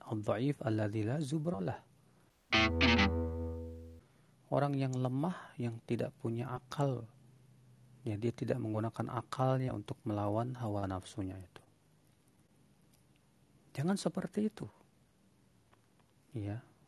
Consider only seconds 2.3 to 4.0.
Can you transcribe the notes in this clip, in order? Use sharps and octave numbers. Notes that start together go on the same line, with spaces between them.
E2 A2
C3
A#2
G2